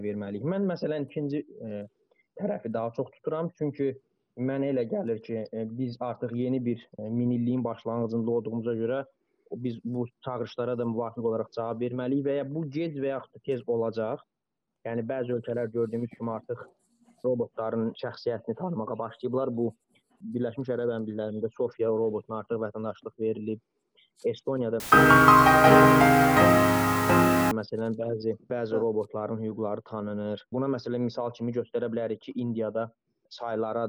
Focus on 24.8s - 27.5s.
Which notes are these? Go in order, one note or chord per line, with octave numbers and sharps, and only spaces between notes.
C#2 C3 D#3 G#3 D#6 G6
C#6 F6
C6 D#6
D#5 G5
C#2 C3 D#3 G#3 D#5 G5
F5
G#2 F3 C4 D#5
G#2 F3 C4